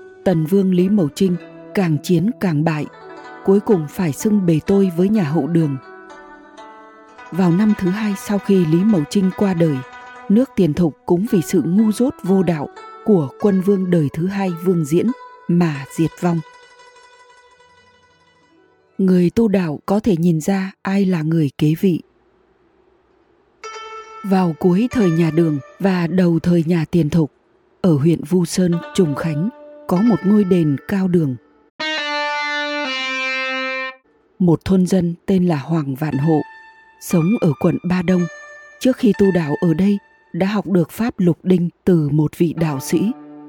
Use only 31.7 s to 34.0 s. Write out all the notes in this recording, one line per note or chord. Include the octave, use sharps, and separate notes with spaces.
D#4
D4
C4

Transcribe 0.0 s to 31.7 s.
tần vương lý mậu trinh càng chiến càng bại cuối cùng phải xưng bề tôi với nhà hậu đường. Vào năm thứ hai sau khi lý mậu trinh qua đời, nước tiền thục cũng vì sự ngu dốt vô đạo của quân vương đời thứ hai vương diễn mà diệt vong. Người tu đạo có thể nhìn ra ai là người kế vị. Vào cuối thời nhà đường và đầu thời nhà tiền thục, ở huyện vu sơn, trùng khánh, có một ngôi đền cao đường